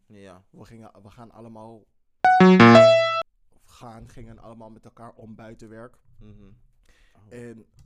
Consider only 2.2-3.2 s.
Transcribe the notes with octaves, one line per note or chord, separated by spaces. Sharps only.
F#5
F#3
A#2
E5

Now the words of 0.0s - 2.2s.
Ja. We, gingen, we gaan allemaal